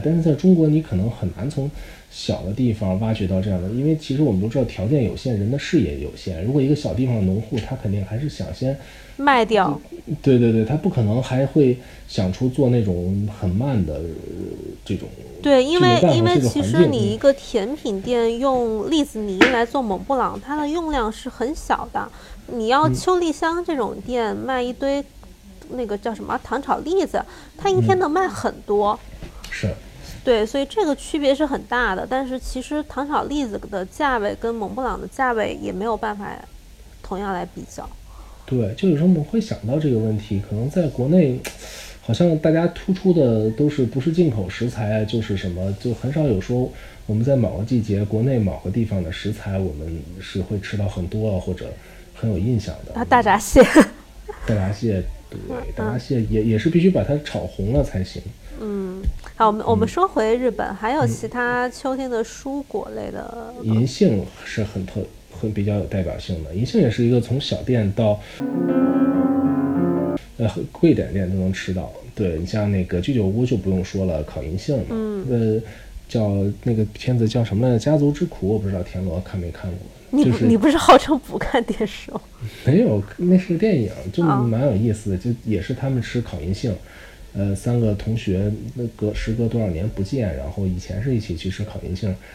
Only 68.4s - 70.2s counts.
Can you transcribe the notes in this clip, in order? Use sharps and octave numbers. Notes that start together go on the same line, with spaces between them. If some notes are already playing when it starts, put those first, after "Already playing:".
Already playing: C#3 B3
F3
C4
F#2 C#4
C4
F#2 C4
C#3
F3
D4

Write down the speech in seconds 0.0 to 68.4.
但是在中国，你可能很难从小的地方挖掘到这样的，因为其实我们都知道条件有限，人的视野有限。如果一个小地方的农户，他肯定还是想先。卖掉，对对对，他不可能还会想出做那种很慢的这种。对，因为因为其实你一个甜品店用栗子泥来做蒙布朗，它的用量是很小的。你要秋栗香这种店卖一堆那个叫什么糖炒栗子，它一天能卖很多。是。对，所以这个区别是很大的。但是其实糖炒栗子的价位跟蒙布朗的价位也没有办法同样来比较。对，就有时候我们会想到这个问题，可能在国内，好像大家突出的都是不是进口食材，就是什么，就很少有说我们在某个季节，国内某个地方的食材，我们是会吃到很多啊，或者很有印象的。啊，大闸蟹。大闸蟹，对，大闸蟹也也是必须把它炒红了才行。嗯，好，我们我们说回日本，还有其他秋天的蔬果类的。银杏是很特。很比较有代表性的银杏也是一个从小店到